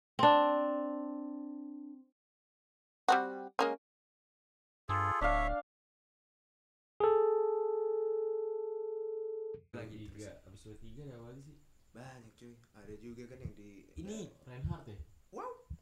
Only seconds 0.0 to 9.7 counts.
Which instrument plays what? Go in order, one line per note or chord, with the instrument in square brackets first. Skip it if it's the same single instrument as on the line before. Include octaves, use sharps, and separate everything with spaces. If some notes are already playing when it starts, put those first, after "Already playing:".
[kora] C4 D4
[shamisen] G3 C4 F#4
G#3 A#3 C#4
[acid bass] G2 [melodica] F4 G#4 A4
[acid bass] D1 [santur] D4 F5 [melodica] C#5 E5
[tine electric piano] G#4 A4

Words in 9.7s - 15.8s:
lagi? Tiga, abis itu tiga ada apa lagi sih? banyak cuy ada juga kan yang di Ini Reinhardt ya? wow